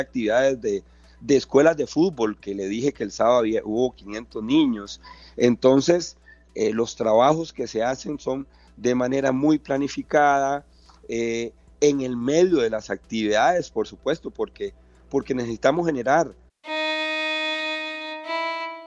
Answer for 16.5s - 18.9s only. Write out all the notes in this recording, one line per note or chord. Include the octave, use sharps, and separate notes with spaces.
D#4
E4